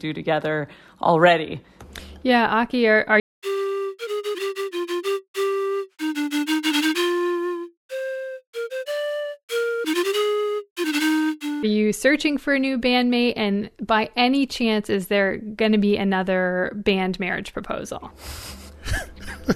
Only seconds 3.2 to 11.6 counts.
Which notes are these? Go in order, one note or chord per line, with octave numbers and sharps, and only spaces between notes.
G4
A#4
G#4
G#4
F4
G4
G4
F4
F4
G4
G4
D#4
D4
D4
D#4
D#4
D4
D#4
F4
C5
A#4
C5
D5
A#4
D#4
F4
G4
G#4
F4
D#4
D4
D#4
D4